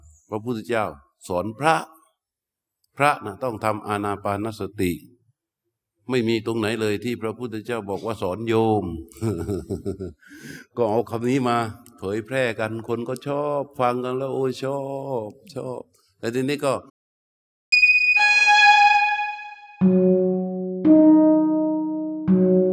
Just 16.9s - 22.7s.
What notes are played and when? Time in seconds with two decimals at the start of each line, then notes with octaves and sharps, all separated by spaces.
17.72 D#7
18.17 G#5
19.81 F#3
20.85 D#4
22.28 F#3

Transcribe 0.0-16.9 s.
พระพุทธเจ้าสอนพระพระนะต้องทำอานาปานสติไม่มีตรงไหนเลยที่พระพุทธเจ้าบอกว่าสอนโยมก็เอาคำนี้มาเผยแพร่กันคนก็ชอบ ฟังกันแล้วโอ้ยชอบ ชอบแต่ทีนี้ก็